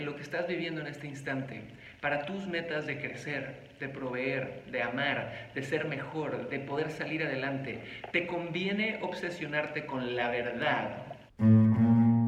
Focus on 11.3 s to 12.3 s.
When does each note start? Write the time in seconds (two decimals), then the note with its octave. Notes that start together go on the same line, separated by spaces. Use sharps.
11.40 A2
11.76 A#2